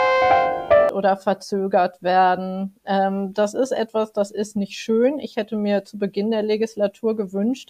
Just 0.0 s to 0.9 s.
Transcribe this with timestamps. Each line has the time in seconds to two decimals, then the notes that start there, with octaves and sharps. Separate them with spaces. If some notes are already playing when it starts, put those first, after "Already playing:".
Already playing: C5 F#5 G#5
0.22 F#5
0.30 F5 G5
0.71 D5 E5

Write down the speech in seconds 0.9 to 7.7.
oder verzögert werden. Ähm, das ist etwas, das ist nicht schön. Ich hätte mir zu Beginn der Legislatur gewünscht,